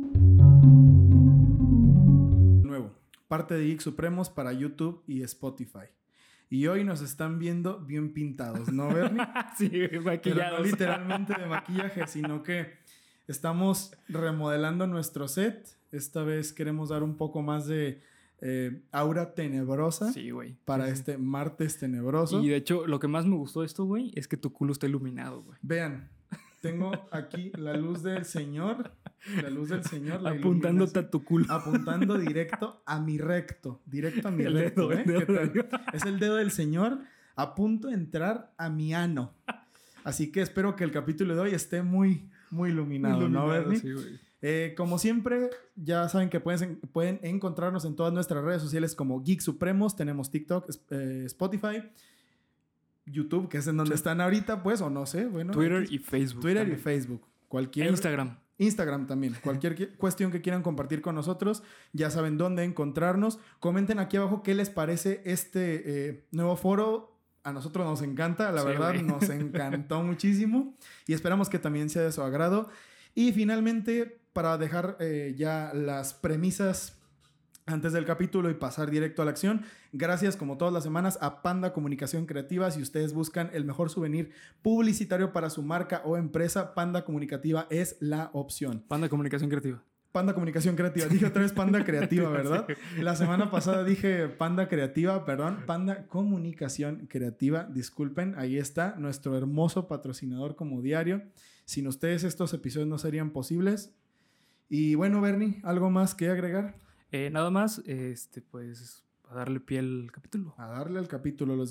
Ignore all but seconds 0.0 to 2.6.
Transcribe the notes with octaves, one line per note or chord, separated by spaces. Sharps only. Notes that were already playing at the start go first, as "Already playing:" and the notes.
Already playing: C#4
F#2
C#3
C#3 C4
F#2
C#3 C4
C4
G#1
C#4
F#1 C4
A#3
C#3 F3
F#3
F#1 C#4
F#2